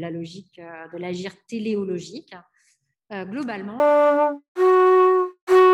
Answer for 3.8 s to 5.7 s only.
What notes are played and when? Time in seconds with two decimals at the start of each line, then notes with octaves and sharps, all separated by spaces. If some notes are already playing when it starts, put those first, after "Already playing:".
Already playing: D4
4.57 F#4
5.49 F#4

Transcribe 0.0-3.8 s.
la logique, de l'agir téléologique. globalement,